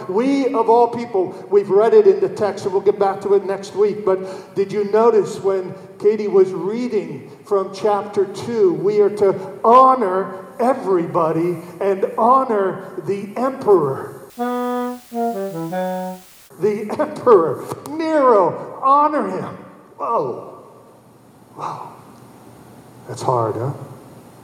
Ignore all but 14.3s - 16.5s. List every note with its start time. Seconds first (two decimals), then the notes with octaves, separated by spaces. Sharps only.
14.39 B3
15.14 A#3
15.33 G3
15.52 E3
15.71 F#3